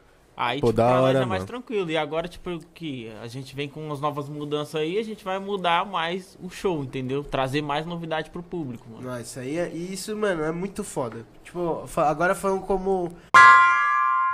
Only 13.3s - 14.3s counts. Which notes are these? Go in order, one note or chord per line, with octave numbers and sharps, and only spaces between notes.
C6 D6 F6 G#6 B6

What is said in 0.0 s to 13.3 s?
Aí, Pô, tipo, da pra nós hora, é mais mano. tranquilo. E agora, tipo, que a gente vem com umas novas mudanças aí, a gente vai mudar mais o show, entendeu? Trazer mais novidade pro público, mano. Não, isso aí é, e isso, mano, é muito foda. Tipo, agora falando como